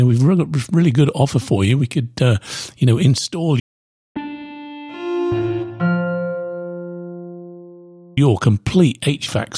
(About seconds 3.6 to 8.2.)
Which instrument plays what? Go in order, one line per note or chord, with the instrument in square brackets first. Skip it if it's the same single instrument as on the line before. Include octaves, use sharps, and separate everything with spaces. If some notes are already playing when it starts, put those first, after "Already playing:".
[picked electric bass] D4
[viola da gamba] F4
[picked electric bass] A2
[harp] F3 F6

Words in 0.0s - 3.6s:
know, we've got a really good offer for you. We could, uh, you know, install